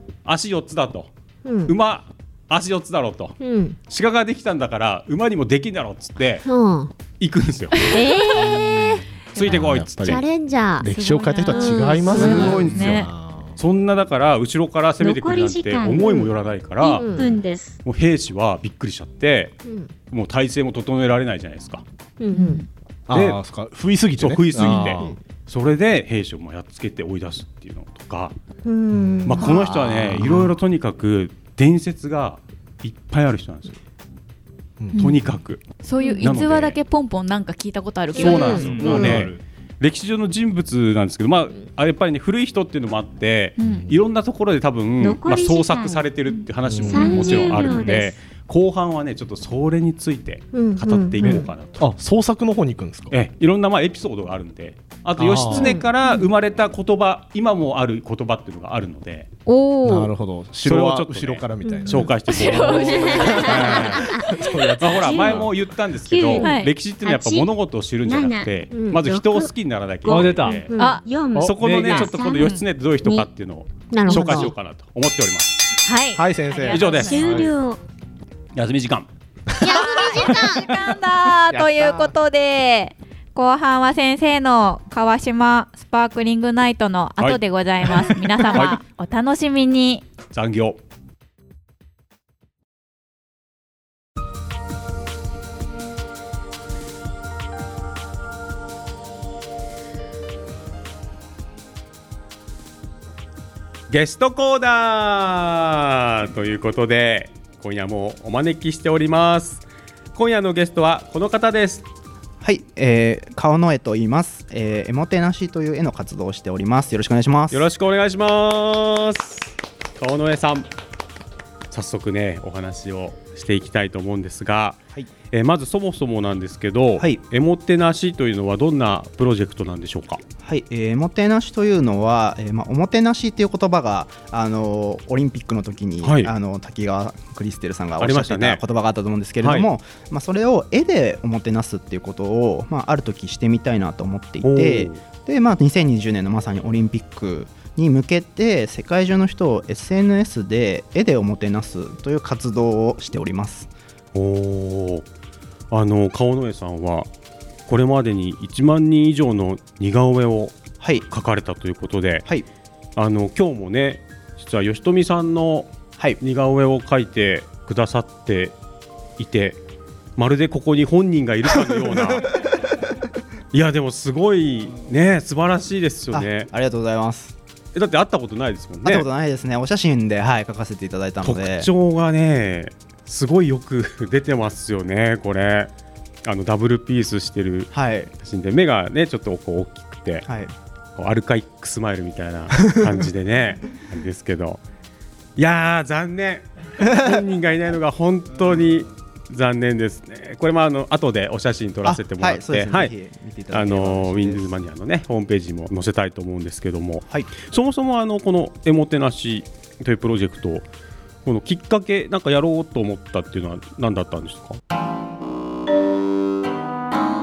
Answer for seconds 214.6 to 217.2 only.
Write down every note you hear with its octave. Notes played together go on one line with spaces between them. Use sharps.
A1 E3 F3 G3
B1
G2 D4 D5
D#3 F#3 B3 G4
A2 G#3 C4 C#4 D#4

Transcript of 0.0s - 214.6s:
足4つだと。うん。馬 足4つだろうと。うん。鹿ができたんだから馬にもできんだろうっつってうん。行くんですよ。ええついてこいっつって。チャレンジャー。歴史を変えた人は違いますね。すごいんですよ。ね。そんなだから後ろから攻めてくるなんて思いもよらないから、うん。1分です。もう兵士はびっくりしちゃってうんもう体勢も整えられないじゃないですか。うんうん。あーそっか不意すぎてね。不意すぎて。それで兵士をもうやっつけて追い出すっていうのとか、うん。まあ、この人はねいろいろとにかく伝説がいっぱいある人なんですよ、とにかく、そういう逸話だけポンポンなんか聞いたことあるけど。そうなんですよ、うん。もうね歴史上の人物なんですけど、まあ、あやっぱりね古い人っていうのもあって、うん。いろんなところで多分、まあ、創作されてるって話も30もちろんあるの秒で 後半はねちょっとそれについて語っていこうかなと、あ創作の方に行くんですか？ええいろんなまあエピソードがあるんであと義経から生まれた言葉今もある言葉っていうのがあるのでおおなるほど。城はそれをちょっとね後ろからみたいな紹介していこうはいまあほら前も言ったんですけど、はい。歴史っていうのはやっぱ物事を知るんじゃなくて、うん。まず人を好きにならなきゃいけない。あ出た。のであ四。そこのねねちょっと今度義経ってどういう人かっていうのを紹介しようかなと思っております。はい。はい先生。以上です。終了休み時間。時間だということで後半は先生の川島スパークリングナイトの後でございます、皆様、はお楽しみに。残業。ゲストコーナーということで今夜もお招きしております。今夜のゲストはこの方です。はい、えー、顔の絵と言います、えー、エモテなしという絵の活動をしております。よろしくお願いします。よろしくお願いします。顔の絵さん早速ねお話をしていきたいと思うんですが、はいえーまずそもそもなんですけど、はい。エモテなしというのはどんなプロジェクトなんでしょうか？はい、えー、エモテなしというのは、えー、まあ、おもてなしっていう言葉が、あのーオリンピックの時に、はい。あの滝川クリステルさんがおあっしゃってた言葉があったと思うんですけれども、はまあ、それを絵でおもてなすっていうことを、まあ、ある時してみたいなと思っていて で、まあ、2020年のまさにオリンピック に向けて世界中の人を SNS で絵でおもてなすという活動をしております。おーあの顔の絵さんは これまでに1万人以上の似顔絵を はい、描かれたということではい、あの今日もね実は吉富さんのはい、似顔絵を描いてくださっていてまるでここに本人がいるかのようないやでもすごいね素晴らしいですよねあありがとうございます。えだって会ったことないですもんね会ったことないですね。お写真で、はい、描かせていただいたので特。徴がねすごいよく 出てますよねこれ。あのダブルピースしてるはい、写真で目がねちょっとこう大きくてはい、こうアルカイックスマイルみたいな感じでねなんですけど。いやー残念。本人がいないのが本当に残念ですね。これもあの後でお写真撮らせてもらっあはい、はい。あのウィンズマニアのねホームページにも載せたいと思うんですけども、はい。そもそもあのこのエモテなしというプロジェクトこのきっかけなんかやろうと思ったっていうのは何だったんですか？